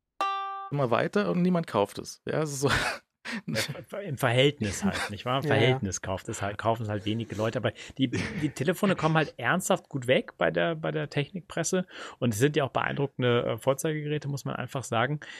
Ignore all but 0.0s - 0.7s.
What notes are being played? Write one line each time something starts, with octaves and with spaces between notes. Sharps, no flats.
G4